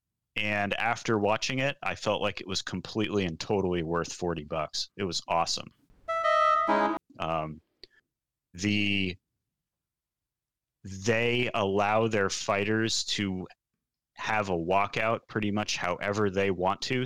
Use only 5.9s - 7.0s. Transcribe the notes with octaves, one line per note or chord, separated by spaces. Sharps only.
E5
D#5 E5
G#3 C#4 D#4 E4